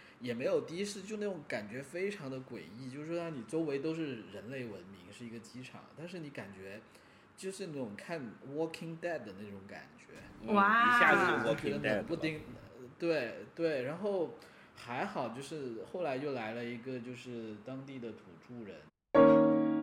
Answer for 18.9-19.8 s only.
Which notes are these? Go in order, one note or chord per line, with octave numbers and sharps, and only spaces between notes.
D#3 A#3 C#4 C#5